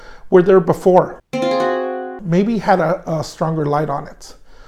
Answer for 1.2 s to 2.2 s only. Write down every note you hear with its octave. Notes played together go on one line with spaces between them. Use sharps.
C4
F4
G#4
F#4